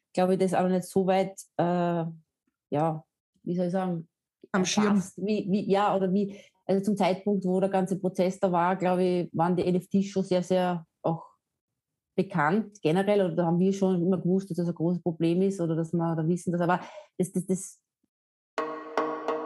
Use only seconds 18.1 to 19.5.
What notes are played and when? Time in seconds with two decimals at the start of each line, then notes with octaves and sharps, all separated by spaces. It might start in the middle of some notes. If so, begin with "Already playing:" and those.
18.58 D#3
18.97 D#3
19.28 D#3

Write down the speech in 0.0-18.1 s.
glaube ich, das auch nicht so weit, äh, ja, wie soll ich sagen, am Schirm. Wie, wie, ja, oder wie, also zum Zeitpunkt, wo der ganze Prozess da war, glaube ich, waren die NFTs schon sehr, sehr auch bekannt generell oder da haben wir schon immer gewusst, dass das ein großes Problem ist oder dass wir da wissen, dass aber das, das, das